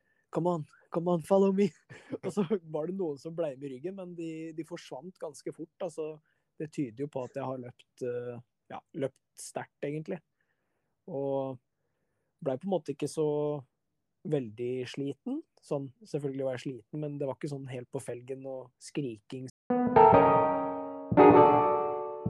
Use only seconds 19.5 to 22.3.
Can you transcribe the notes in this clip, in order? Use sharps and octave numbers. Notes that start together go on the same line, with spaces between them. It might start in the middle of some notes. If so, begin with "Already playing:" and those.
B3
A4 A#4 E5 G5
C#4 A#4 D#5 G5
D4 F#4 G#4 A#4
F#4 A4 D5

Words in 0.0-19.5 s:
Come on, come on, follow me. Og så var det noen som ble med i ryggen, men de, de forsvant ganske fort. Altså, det tyder jo på at jeg har løpt, eh, ja, løpt sterkt, egentlig. Og blei på en måte ikke så veldig sliten. Sånn, selvfølgelig var jeg sliten, men det var ikke sånn helt på felgen og skriking